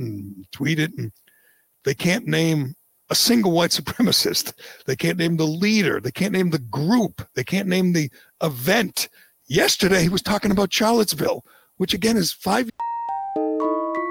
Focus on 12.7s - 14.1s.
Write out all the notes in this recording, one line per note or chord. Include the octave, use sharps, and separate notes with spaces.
A#5
G5
D#4 A4 D#5
E4 D#5 B5 C#6
F4 C#6 B6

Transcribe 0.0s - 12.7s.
and tweet it, and they can't name a single white supremacist. They can't name the leader. They can't name the group. They can't name the event. Yesterday, he was talking about Charlottesville, which again is five